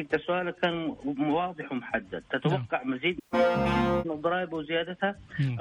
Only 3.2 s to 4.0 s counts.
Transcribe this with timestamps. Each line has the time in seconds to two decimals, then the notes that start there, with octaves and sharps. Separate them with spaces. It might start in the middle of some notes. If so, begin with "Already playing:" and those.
3.33 F3 A#3
3.54 C#2
3.66 F3
3.76 A#3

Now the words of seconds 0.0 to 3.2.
أنت سؤالك كان واضح ومحدد تتوقع نعم. مزيد